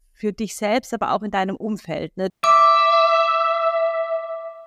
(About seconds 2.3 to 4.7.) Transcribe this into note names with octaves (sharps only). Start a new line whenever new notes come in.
E5 D6